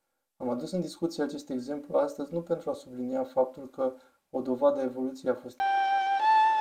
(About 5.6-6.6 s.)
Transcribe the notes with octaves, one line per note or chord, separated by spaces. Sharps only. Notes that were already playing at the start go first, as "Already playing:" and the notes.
Already playing: G5
A5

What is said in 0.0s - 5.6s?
Am adus în discuție acest exemplu astăzi nu pentru a sublinia faptul că o dovadă a evoluției a fost